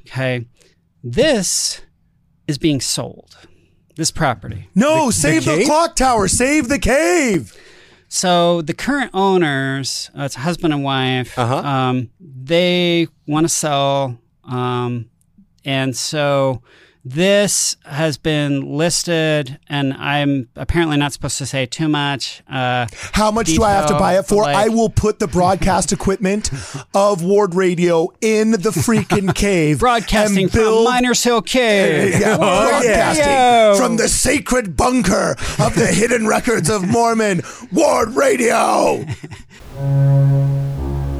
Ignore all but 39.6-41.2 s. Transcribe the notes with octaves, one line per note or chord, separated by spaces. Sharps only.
C#3
C#2